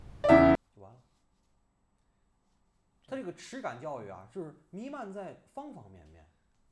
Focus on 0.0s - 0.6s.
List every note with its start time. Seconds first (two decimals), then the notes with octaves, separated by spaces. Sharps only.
0.24 D5
0.29 E2 C#3 E3 E5